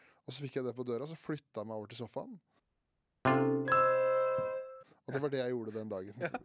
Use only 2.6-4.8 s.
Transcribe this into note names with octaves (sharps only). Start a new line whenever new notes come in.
C3 C#4 D#4 F4 A4
C5 D#5 B5 C6 E6 G#6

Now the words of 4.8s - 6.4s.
Og det var det jeg gjorde den dagen.